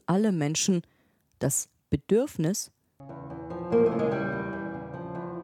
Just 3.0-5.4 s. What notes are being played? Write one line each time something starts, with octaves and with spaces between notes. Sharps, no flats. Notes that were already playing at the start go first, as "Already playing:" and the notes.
Already playing: C#3
E2
E2
F3
E2 A#3
A3
C#3
G#3
E2 G3
E2
E2
C#3
F3
E2